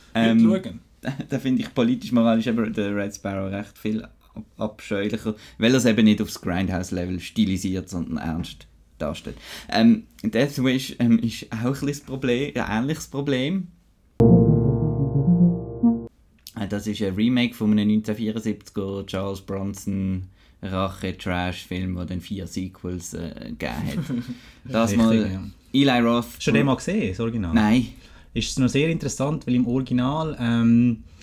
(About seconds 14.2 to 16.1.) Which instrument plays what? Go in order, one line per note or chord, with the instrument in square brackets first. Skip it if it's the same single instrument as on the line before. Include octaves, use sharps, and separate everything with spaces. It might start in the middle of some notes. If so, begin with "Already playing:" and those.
Already playing: [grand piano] C2 A#2 A3
[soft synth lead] F3
D#3
C#3
D#3
C#3
C#3
F3
F3
A#3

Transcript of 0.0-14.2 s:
Ähm, schauen. da finde ich politisch moralisch aber der Red Sparrow recht viel abscheulicher, weil er es eben nicht aufs Grindhouse-Level stilisiert, sondern ernst darstellt. Ähm, Death Wish ähm, ist auch ein, Problem, ein ähnliches Problem.